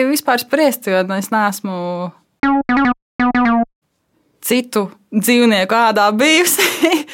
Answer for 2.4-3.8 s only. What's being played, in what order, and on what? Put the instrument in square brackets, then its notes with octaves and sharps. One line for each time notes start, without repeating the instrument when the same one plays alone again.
[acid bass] C#4
B3
C#4
B3
B3
B3
A#3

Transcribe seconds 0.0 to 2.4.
vispār spriest, jo es neesmu